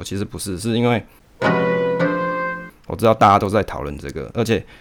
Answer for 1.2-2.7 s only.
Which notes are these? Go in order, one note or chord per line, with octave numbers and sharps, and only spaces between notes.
C3 F3 G#3 C#4 F#4 B4
F3 A3 D4 G4 C5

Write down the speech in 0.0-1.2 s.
其实不是，是因为